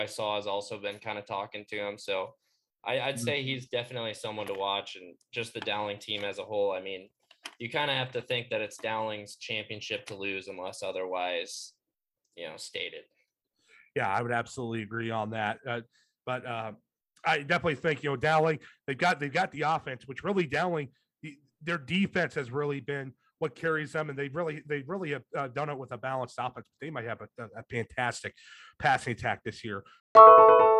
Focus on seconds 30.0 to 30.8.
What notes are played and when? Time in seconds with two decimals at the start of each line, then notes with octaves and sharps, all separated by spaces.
30.15 A4 E5 C#6 E6
30.27 B4
30.38 A4
30.48 B4
30.59 A4